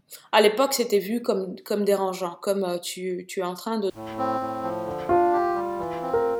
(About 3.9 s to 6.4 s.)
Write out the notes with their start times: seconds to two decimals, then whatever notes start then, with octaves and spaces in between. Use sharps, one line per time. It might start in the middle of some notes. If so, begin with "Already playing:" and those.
3.95 A2
4.18 C4
4.41 A2
4.63 F3
4.86 D3
5.09 D4 F4
5.33 G4
5.55 G3
5.79 E3
6.02 C4
6.13 A#4